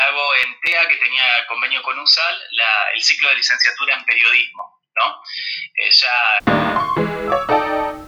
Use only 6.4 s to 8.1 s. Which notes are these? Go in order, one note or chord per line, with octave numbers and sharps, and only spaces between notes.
D#2 A2 G3 A#3 D4 D#4
C6 C#6
E3 G#3
C#5 D6 E6
D#4 A4 D5 G5 A5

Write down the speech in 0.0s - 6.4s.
hago en TEA, que tenía convenio con USAL, el ciclo de licenciatura en periodismo. ¿no? Eh, ya